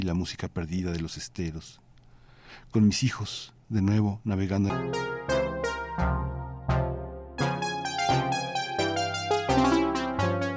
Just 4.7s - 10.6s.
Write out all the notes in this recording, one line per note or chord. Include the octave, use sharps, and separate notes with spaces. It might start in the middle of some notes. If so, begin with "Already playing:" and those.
Already playing: C#2 C3 F3 G#4
A#4
C#2 C3 E3 C5
A#4
C#2 C3 F3
C#2 C3 F3
E2 C#3 F3 G#5
G#5
G5
F5
C#2 C3 F3 G5
G#5
G5
G2 E3 G5
F5
F5
G#4
C#2 C3 F3 G4
C4
C#4
E4
C4
G2 F3 C#4
C#4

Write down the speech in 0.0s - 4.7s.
y la música perdida de los esteros, con mis hijos, de nuevo navegando